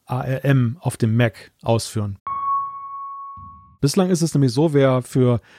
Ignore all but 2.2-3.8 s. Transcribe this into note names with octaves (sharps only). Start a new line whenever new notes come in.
C#6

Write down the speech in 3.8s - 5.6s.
Bislang ist es nämlich so, wer für